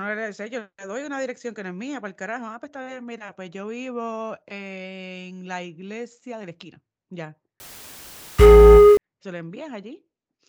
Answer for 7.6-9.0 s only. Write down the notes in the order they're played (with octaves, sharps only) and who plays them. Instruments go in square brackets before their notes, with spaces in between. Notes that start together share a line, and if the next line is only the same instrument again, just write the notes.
[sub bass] A1 [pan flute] G#4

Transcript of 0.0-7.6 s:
no le sé, yo le doy una dirección que no es mía, para el carajo. Ah, pues está bien, mira, pues yo vivo en la iglesia de la esquina. Ya.